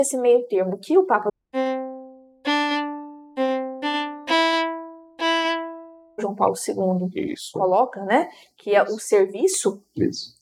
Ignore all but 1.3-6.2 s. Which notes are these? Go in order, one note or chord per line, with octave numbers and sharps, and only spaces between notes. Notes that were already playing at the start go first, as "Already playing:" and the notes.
C4
D4
C4
D4
E4
E4